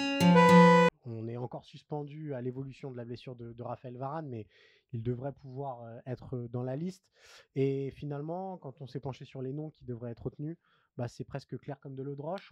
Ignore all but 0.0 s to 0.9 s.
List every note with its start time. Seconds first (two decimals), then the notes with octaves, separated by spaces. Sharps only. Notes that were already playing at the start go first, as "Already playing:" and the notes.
Already playing: C#4
0.20 F3
0.35 B4
0.49 F3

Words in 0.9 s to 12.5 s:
on est encore suspendu à l'évolution de la blessure de, de Raphaël Varane, mais il devrait pouvoir euh, être dans la liste. Et finalement, quand on s'est penché sur les noms qui devraient être retenus, bah, c'est presque clair comme de l'eau de roche.